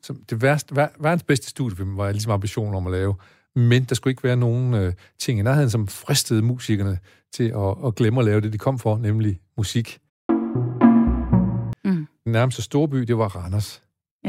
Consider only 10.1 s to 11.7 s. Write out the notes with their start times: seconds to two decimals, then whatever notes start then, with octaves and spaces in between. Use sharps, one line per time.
10.29 A#3 C#4 E4
10.55 B2
10.81 A#3 C#4 E4
11.07 B1
11.32 A#2 F#3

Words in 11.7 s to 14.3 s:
Mm. Den nærmeste storby, det var Randers.